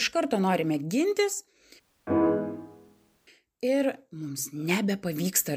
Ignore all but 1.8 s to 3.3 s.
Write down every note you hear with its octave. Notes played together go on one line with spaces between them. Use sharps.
G#2 E3 G#3 B3